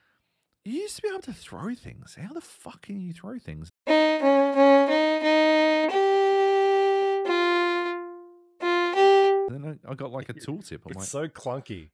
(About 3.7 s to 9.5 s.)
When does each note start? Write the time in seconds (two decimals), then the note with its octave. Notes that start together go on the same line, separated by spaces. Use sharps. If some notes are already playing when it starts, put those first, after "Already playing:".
3.88 D#4
4.22 C#4
4.55 C#4
4.89 D#4
5.23 D#4
5.91 G4
7.26 F4
8.62 F4
8.95 G4